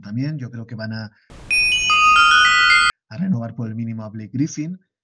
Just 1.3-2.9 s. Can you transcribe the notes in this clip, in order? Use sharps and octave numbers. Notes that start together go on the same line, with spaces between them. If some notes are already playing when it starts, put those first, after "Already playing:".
D#7
F#7
D#6
F6
F#6
B6
C7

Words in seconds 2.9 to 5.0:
renovar por el mínimo a Blake Griffin.